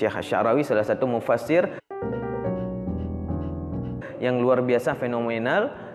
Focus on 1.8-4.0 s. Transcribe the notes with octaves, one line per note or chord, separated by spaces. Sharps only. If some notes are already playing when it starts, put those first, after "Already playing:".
G4
C#2 B2 A#3 C#4 A#4
A#4
G4
A#4
B1 A#2 F#3 C#4 C#5
E1 E2 B2 G3
E2 D3 F#3 C#4
B1 B2 A#3 C#4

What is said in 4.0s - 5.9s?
yang luar biasa fenomenal